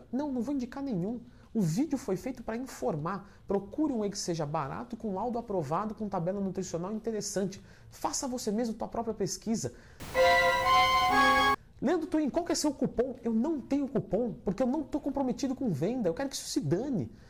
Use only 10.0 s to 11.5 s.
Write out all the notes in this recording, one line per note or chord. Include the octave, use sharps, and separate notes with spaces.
C5 F5 B5 B6
F#5 C6
C4 G#4 C#6 G#6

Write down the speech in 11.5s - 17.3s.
Leandro Twin, qual que é seu cupom? Eu não tenho cupom, porque eu não estou comprometido com venda. Eu quero que isso se dane.